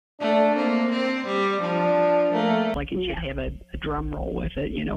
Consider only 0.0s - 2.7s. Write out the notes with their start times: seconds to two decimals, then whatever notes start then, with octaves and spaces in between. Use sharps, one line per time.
0.20 A3 D4
0.56 A#3 C4
0.91 C4
1.26 G3
1.62 F3 D4
2.32 A3 A#3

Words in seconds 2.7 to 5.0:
like it Yeah. should have a, a drum roll with it, you know,